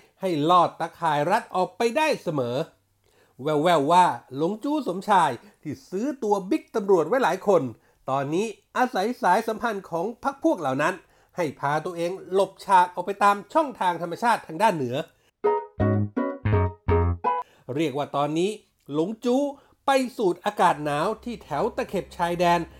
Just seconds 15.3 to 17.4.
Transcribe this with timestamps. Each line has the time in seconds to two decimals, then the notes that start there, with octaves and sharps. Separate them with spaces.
15.44 G#4 B4 D#5 A#5
15.80 G#2 C#4 F#4 B4 D#5
16.16 C#4 F#4 B4 D#5
16.45 G#2
16.52 F#2 G#4 D#5 A#5
16.88 F2 G#4 D#5 A#5
17.24 B4 F5 G#5 B5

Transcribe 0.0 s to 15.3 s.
ให้ลอดตะข่ายรัดออกไปได้เสมอแววๆวว่าหลงจู้สมชายที่ซื้อตัวบิ๊กตำรวจไว้หลายคนตอนนี้อาศัยสายสัมพันธ์ของพรรคพวกเหล่านั้นให้พาตัวเองหลบฉากออกไปตามช่องทางธรรมชาติทางด้านเหนือ